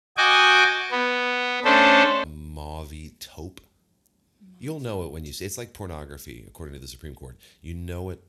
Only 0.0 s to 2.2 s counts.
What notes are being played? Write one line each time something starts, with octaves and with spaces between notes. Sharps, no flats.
F#4 D#5 G5 G#5 D6
B3
A3 C#4 D4 A4 C5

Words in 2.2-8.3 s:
mauvey taupe. You'll know it when you see. It's like pornography, according to the Supreme Court. You know it